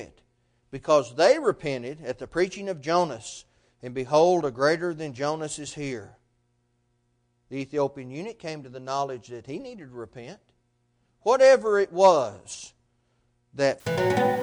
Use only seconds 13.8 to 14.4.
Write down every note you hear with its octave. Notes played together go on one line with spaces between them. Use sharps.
E3
F#3
C#4
B3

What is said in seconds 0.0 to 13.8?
it, because they repented at the preaching of Jonas, and behold, a greater than Jonas is here. The Ethiopian eunuch came to the knowledge that he needed to repent. Whatever it was that